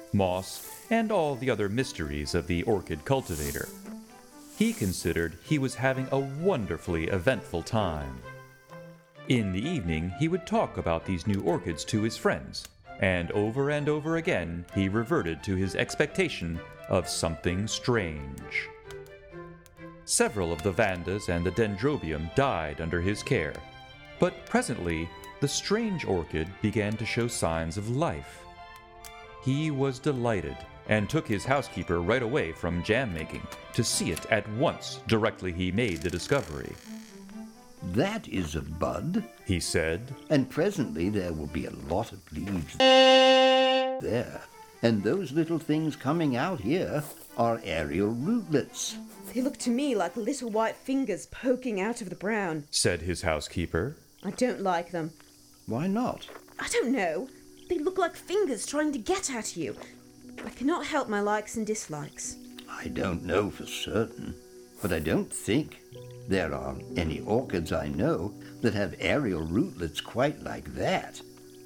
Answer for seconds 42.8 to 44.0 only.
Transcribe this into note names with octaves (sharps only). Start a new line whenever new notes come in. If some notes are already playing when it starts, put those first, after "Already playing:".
Already playing: C4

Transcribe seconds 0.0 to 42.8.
moss, and all the other mysteries of the orchid cultivator. He considered he was having a wonderfully eventful time. In the evening, he would talk about these new orchids to his friends, and over and over again he reverted to his expectation of something strange. Several of the Vandas and the Dendrobium died under his care, but presently the strange orchid began to show signs of life. He was delighted and took his housekeeper right away from jam making to see it at once directly he made the discovery. That is a bud, He said, and presently there will be a lot of leaves